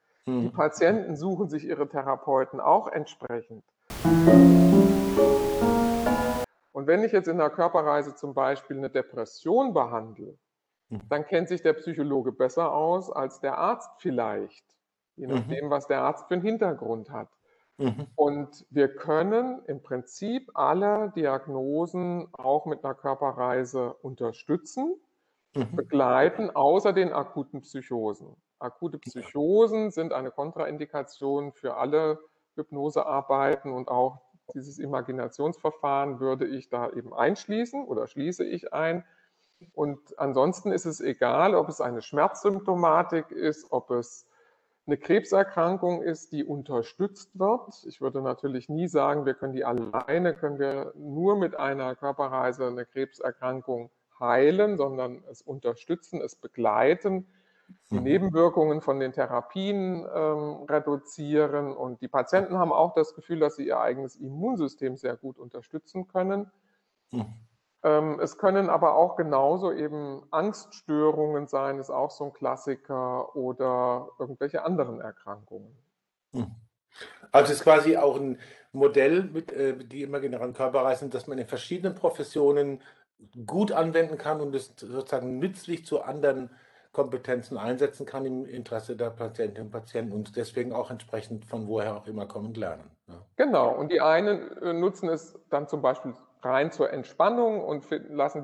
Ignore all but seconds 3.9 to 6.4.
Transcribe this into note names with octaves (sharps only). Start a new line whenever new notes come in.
E3
F3 C#4 E4 A4 C#5 E5
G3
G#3 E4 G#4 C#5
A#3
B3 B4 D#5 G#5 B5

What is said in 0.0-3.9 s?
Mhm. Die Patienten suchen sich ihre Therapeuten auch entsprechend.